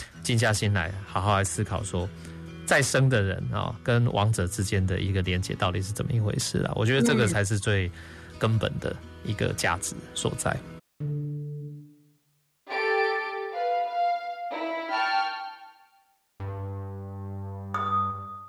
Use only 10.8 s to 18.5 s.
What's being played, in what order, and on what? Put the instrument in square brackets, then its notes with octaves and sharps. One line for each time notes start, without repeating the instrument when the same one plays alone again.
[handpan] D3
[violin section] G4 A4 A6 D7
B4 F5
F5
E4
G5 A5 C#6 F6
[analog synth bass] G2
[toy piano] D#6